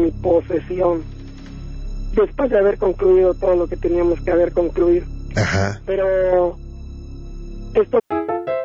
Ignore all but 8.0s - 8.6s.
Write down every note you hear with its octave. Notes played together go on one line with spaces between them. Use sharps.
E4 G#4
F4 A4
C5 E5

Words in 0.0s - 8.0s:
mi posesión. Después de haber concluido todo lo que teníamos que haber concluido. Ajá. Pero esto